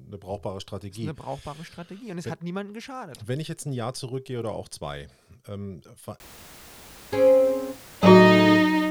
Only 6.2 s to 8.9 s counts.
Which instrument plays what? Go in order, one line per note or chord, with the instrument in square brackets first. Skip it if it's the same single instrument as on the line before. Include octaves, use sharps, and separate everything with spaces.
[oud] C4 C#4 G#4
[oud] A2 E4 G#4 [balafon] F#3 F#4 [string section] D#4